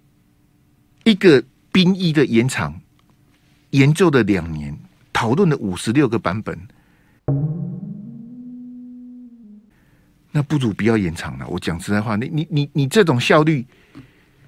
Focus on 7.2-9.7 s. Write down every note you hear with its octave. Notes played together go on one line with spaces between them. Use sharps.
C#3
D#3
F3
F#3
G#3
A#3
B3
A#3
G#3